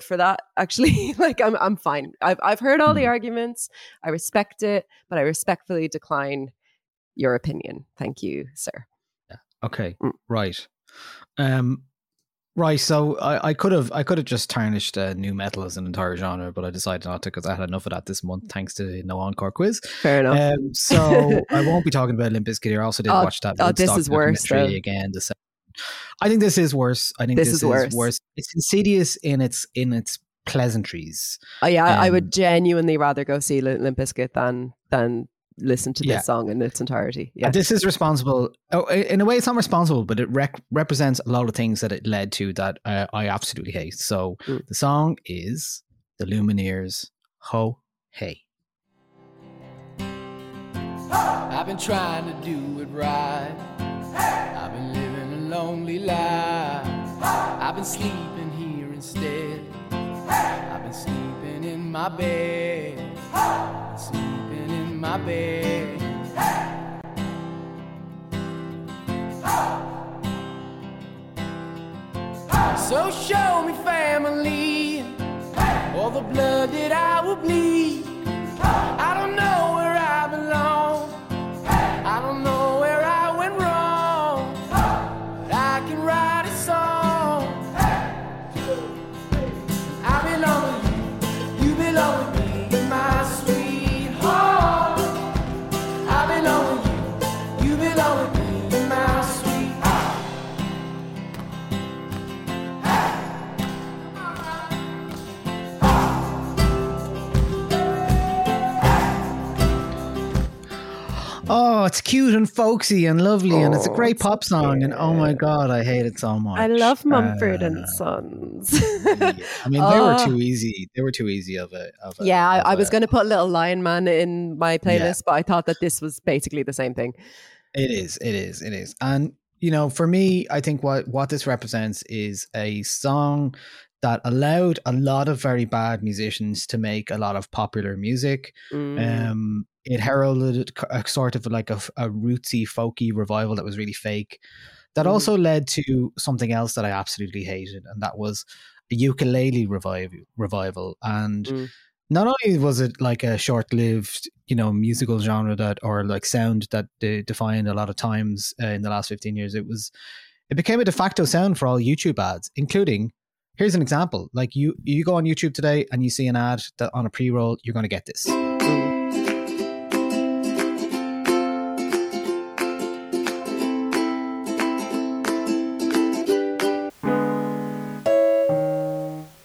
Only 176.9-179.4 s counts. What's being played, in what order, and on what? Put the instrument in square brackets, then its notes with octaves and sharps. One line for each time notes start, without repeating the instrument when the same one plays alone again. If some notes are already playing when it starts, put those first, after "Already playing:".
[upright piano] D3 G#3 B3
[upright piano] E4 [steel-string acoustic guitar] C#5
[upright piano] D#3